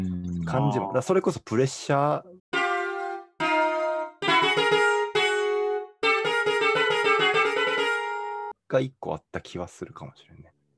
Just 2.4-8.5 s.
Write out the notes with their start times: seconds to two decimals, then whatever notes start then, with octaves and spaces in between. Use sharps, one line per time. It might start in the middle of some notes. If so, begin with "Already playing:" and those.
2.53 F4 G4
3.40 D#4 F4
4.22 G4
4.28 E4 F#4
4.42 F#4 G#4
4.57 G#4 A#4
4.71 G#4 A#4
5.15 F#4 G#4
6.03 G4 A4
6.25 G#4 A#4
6.46 G#4 A#4
6.61 G4 A4
6.75 A4 B4
6.90 G#4 A#4
7.04 G4 A4
7.19 F#4 G#4
7.34 G4 A4
7.45 G#4 A#4
7.56 A4 B4
7.67 A4 B4
7.78 G#4 A#4